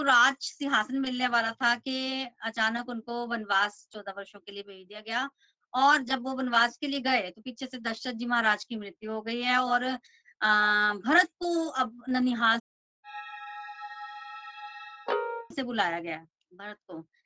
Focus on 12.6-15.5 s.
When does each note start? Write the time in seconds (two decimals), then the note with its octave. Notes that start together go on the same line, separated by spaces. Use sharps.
13.03 G#5 E6 A#6
15.08 G#4 A#4 B4 C#5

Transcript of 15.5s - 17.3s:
से बुलाया गया भरत को।